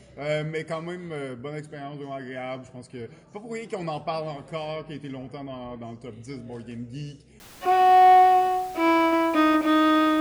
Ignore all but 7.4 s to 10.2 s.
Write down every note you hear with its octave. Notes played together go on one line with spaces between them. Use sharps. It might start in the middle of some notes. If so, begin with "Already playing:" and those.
F#4
E4
D#4
D#4